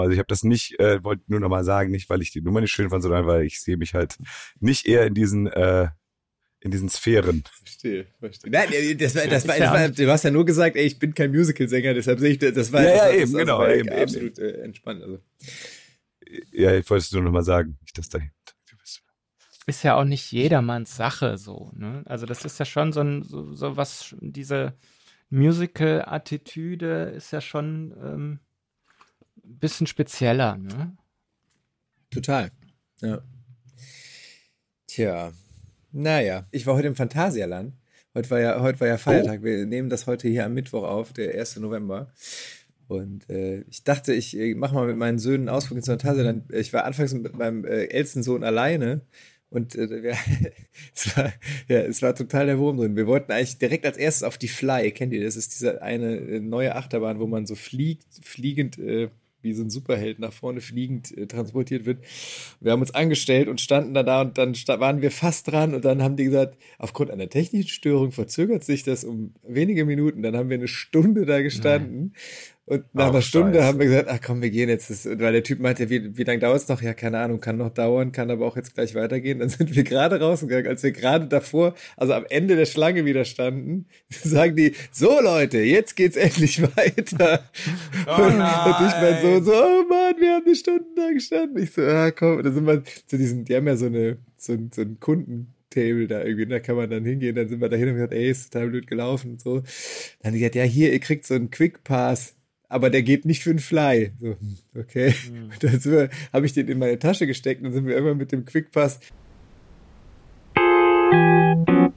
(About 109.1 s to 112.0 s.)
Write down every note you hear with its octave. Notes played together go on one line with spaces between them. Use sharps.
F4 G#4 A4 C5
E3 G4 G#5
F3 F#3 B3 C#4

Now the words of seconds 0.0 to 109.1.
Also ich habe das nicht, äh, wollte nur nochmal sagen, nicht weil ich die Nummer nicht schön fand, sondern weil ich sehe mich halt nicht eher in diesen äh, in diesen Sphären. Verstehe, verstehe. Nein, das war, das war, das war, du hast ja nur gesagt, ey, ich bin kein Musical-Sänger, deshalb sehe ich, das war, ja, das, ja, eben, das, genau, eben, absolut eben. Äh, entspannt. Also. Ja, ich wollte es nur nochmal sagen, nicht, dass da ist ja auch nicht jedermanns Sache so. Ne? Also das ist ja schon so ein so, so was diese Musical-Attitüde ist ja schon ähm, bisschen spezieller, ne? Total. Ja. Tja. Naja, ich war heute im Phantasialand. Heute war ja, heute war ja Feiertag. Oh. Wir nehmen das heute hier am Mittwoch auf, der 1. November. Und äh, ich dachte, ich äh, mache mal mit meinen Söhnen Ausflug ins Phantasialand. Ich war anfangs mit meinem äh, ältesten Sohn alleine und äh, wir, es, war, ja, es war total der Wurm drin. Wir wollten eigentlich direkt als erstes auf die Fly. Kennt ihr das? ist diese eine äh, neue Achterbahn, wo man so fliegt, fliegend äh, wie so ein Superheld nach vorne fliegend äh, transportiert wird. Wir haben uns angestellt und standen da da und dann waren wir fast dran und dann haben die gesagt, aufgrund einer technischen Störung verzögert sich das um wenige Minuten. Dann haben wir eine Stunde da gestanden Nein. Und nach Auch einer Stunde Scheiße. haben wir gesagt, ach komm, wir gehen jetzt. Das, weil der Typ meinte, wie, wie lange dauert es noch? Ja, keine Ahnung, kann noch dauern, kann aber auch jetzt gleich weitergehen. Dann sind wir gerade rausgegangen, als wir gerade davor, also am Ende der Schlange wieder standen, sagen die, so Leute, jetzt geht's endlich weiter. Oh und, und ich mein so, so, oh Mann, wir haben eine Stunde da gestanden. Ich so, ah komm, und dann sind wir zu diesem, die haben ja so eine, so, so einen Kunden. Table da irgendwie, da kann man dann hingehen, dann sind wir da hin und gesagt, ey, ist total blöd gelaufen und so. Dann haben die gesagt, ja, hier, ihr kriegt so einen Quick Pass aber der geht nicht für einen Fly. So, okay. Mhm. Dann habe ich den in meine Tasche gesteckt und sind wir immer mit dem Quickpass